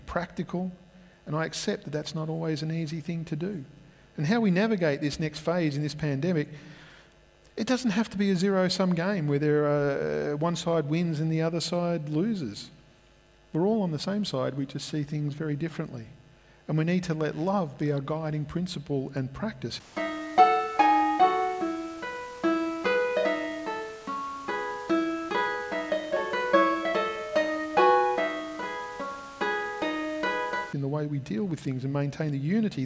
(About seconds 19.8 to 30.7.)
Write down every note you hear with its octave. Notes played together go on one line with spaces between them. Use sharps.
D#4 E5
A4 F#5
D#4 G#5
F#4 A4 F#5
E4
B4
E4
G#4 B4
D#5
D#4 E5
A4
C#4
G#4 B4
E4
G#4 B4
D#4 E5
D#5
F#4 A4 C#5
B4
E4 C#5
E5
A4 D#5
D#4 D#5
F#4 B4 G#5
D#4 E5
G#4 B4
C#4
G#4 B4
D#4 D#5
G#4 B4
B4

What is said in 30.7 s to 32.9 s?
in the way we deal with things and maintain the unity